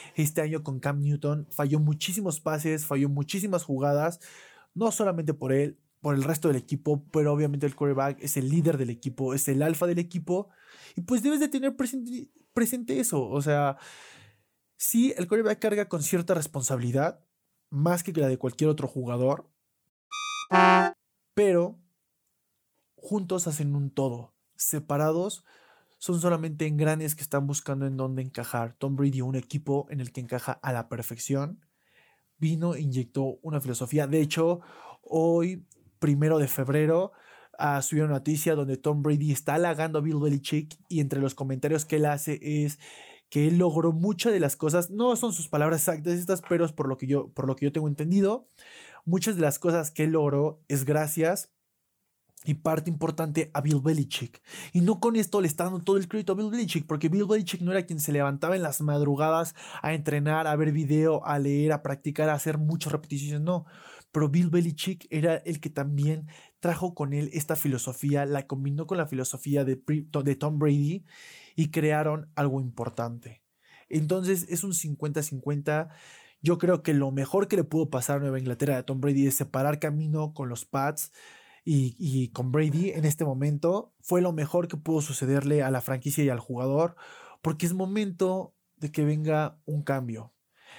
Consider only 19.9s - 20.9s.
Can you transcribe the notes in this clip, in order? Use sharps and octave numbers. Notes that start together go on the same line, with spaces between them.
D6 D#6
F#3 F4 G4 A5